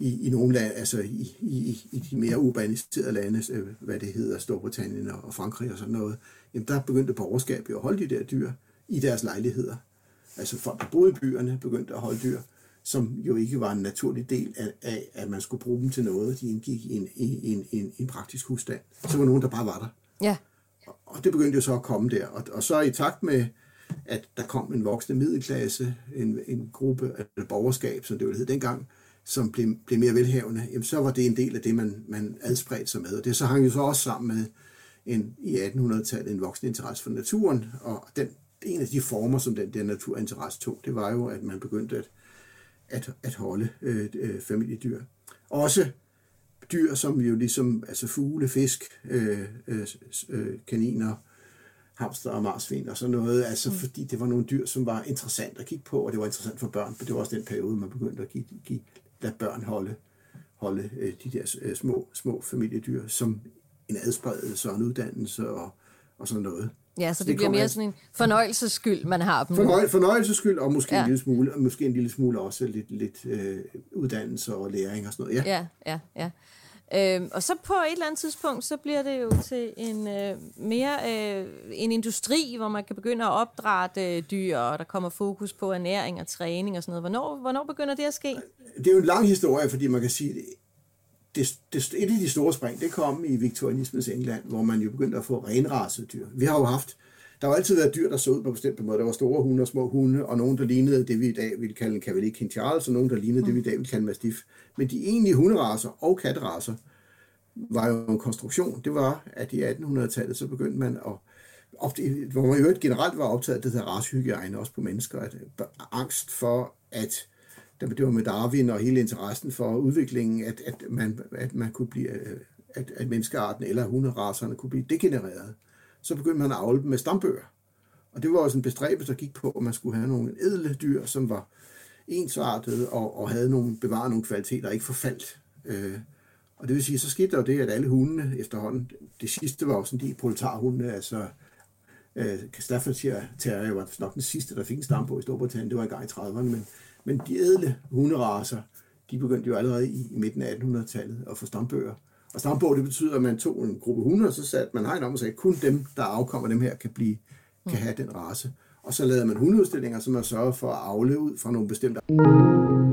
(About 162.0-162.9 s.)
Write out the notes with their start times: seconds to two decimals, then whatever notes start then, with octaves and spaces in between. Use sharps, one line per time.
162.09 D#3
162.19 A#4
162.25 C3 G#4
162.40 F3
162.55 C3
162.70 C3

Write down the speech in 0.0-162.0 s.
i, i nogle lande, altså i, i, i de mere urbaniserede lande, øh, hvad det hedder, Storbritannien og Frankrig og sådan noget, jamen der begyndte borgerskab jo at holde de der dyr i deres lejligheder. Altså folk, der boede i byerne, begyndte at holde dyr, som jo ikke var en naturlig del af, af at man skulle bruge dem til noget. De indgik i en, i en, en, en praktisk husstand. Så var nogen, der bare var der. Ja. Og det begyndte jo så at komme der. Og, og så i takt med, at der kom en voksende middelklasse, en, en gruppe af borgerskab, som det jo hed dengang, som blev, blev mere velhavende, jamen så var det en del af det, man, man adspredte sig med. Og det så hang jo så også sammen med en, i 1800-tallet en voksende interesse for naturen, og den, en af de former, som den der naturinteresse tog, det var jo, at man begyndte at, at, at holde øh, øh, familiedyr. Også dyr, som jo ligesom altså fugle, fisk, øh, øh, øh kaniner, hamster og marsvin og sådan noget, altså mm. fordi det var nogle dyr, som var interessant at kigge på, og det var interessant for børn, for det var også den periode, man begyndte at give, give lade børn holde, holde øh, de der øh, små, små familiedyr som en adspredelse og en uddannelse og, og sådan noget. Ja, så det, det bliver mere sådan en fornøjelsesskyld, man har dem. Fornøj, fornøjelsesskyld, og måske, ja. en lille smule, og måske en lille smule også lidt, lidt øh, uddannelse og læring og sådan noget. Ja, ja, ja. ja. Øh, og så på et eller andet tidspunkt, så bliver det jo til en øh, mere øh, en industri, hvor man kan begynde at opdrætte øh, dyr, og der kommer fokus på ernæring og træning og sådan noget. Hvornår, hvornår begynder det at ske? Det er jo en lang historie, fordi man kan sige, det, det, et af de store spring, det kom i viktorianismens England, hvor man jo begyndte at få renrasede dyr. Vi har jo haft, der har altid været dyr, der så ud på bestemte måde. Der var store hunde og små hunde, og nogen, der lignede det, vi i dag vil kalde en Cavalier King Charles, og nogen, der lignede mm. det, vi i dag vil kalde en Mastiff. Men de egentlige hunderaser og katteraser var jo en konstruktion. Det var, at i 1800-tallet, så begyndte man at ofte, hvor man jo generelt var optaget af det der racehygiejne, også på mennesker, at angst for, at det var med Darwin og hele interessen for udviklingen, at, at, man, at man kunne blive, at, at menneskearten eller hunderaserne kunne blive degenereret. Så begyndte man at afle dem med stambøger. Og det var også en bestræbelse, der gik på, at man skulle have nogle edle dyr, som var ensartede og, og havde nogle, bevaret nogle kvaliteter, ikke forfaldt. Øh, og det vil sige, så skete der jo det, at alle hundene efterhånden, det sidste var jo sådan de proletarhunde, altså øh, Staffordshire Terrier var nok den sidste, der fik en stampo i Storbritannien, det var i gang i 30'erne, men, men de ædle hunderaser, de begyndte jo allerede i, i midten af 1800-tallet at få stambøger. Og stambog, det betyder, at man tog en gruppe hunde, og så satte man hegn om og sagde, at kun dem, der afkommer dem her, kan, blive, kan have den race. Og så lavede man hundeudstillinger, som man sørgede for at afle ud fra nogle bestemte